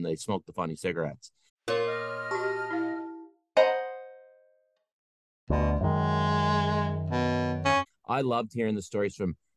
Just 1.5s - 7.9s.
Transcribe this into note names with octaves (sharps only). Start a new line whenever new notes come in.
A#2 F4 A#4 C#5
D#5 F6
F#4 G4 A5
E4 F5
C5 D#5 F#5 A#5 B5
D2 B2
F#2 D#3 G#3
B2
C#4